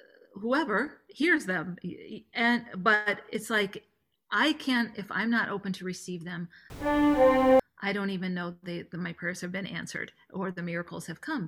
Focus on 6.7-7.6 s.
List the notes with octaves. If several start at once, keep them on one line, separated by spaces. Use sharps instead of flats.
D4
C4